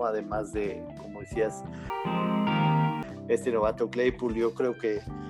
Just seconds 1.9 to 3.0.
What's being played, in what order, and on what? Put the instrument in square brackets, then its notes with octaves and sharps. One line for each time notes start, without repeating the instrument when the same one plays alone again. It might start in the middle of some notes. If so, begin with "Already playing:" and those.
Already playing: [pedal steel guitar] G4 A#4
F3 G#3 C4
D#3 A#3 G4 A#4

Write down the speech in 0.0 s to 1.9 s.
Además de, como decías,